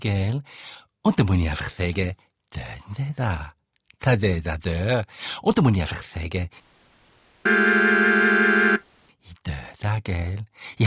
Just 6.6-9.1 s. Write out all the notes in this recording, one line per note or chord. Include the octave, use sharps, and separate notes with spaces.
G#3 A3 F4 G4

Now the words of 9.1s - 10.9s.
ich dö da, gell? Ich